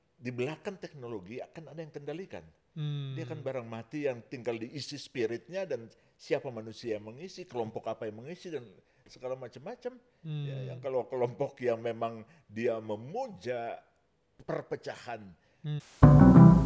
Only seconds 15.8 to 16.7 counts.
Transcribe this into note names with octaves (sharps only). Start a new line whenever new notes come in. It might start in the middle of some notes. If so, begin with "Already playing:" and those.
A#1 G#2 D3 B3
C2 B2 F#3 C4
C3 E3 F3 G3
A#1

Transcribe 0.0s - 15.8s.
di belakang teknologi akan ada yang kendalikan. Hmm. Dia kan barang mati yang tinggal diisi spiritnya dan siapa manusia yang mengisi, kelompok apa yang mengisi dan segala macam-macam. Hmm. Ya, yang kalau kelompok yang memang dia memuja perpecahan, Hmm.